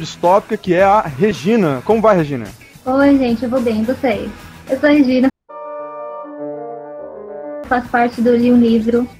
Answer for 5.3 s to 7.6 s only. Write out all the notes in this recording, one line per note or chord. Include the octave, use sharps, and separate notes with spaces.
F#3 A#4 D5
D4
D3
A#3
F#3
D4
D3
A#3
D3
D4
D#2
G#3
D3
D4